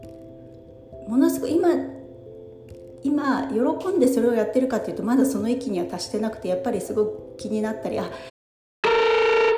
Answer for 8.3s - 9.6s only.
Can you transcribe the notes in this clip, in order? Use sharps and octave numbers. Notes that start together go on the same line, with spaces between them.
A4 A#4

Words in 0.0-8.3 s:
ものすごい今今喜んでそれをやってるかっていうとまだその域には達してなくてやっぱりすごく気になったりあ